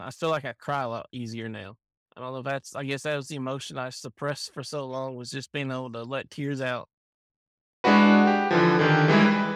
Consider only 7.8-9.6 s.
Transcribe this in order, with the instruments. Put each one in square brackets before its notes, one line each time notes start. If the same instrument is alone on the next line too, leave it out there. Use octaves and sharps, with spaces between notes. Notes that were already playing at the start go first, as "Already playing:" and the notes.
[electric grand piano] G#3 D4 E4 F#4 B4
G4
D3 E3 F3
D3 D#3 G4
E3 G3 G#3 E4
B4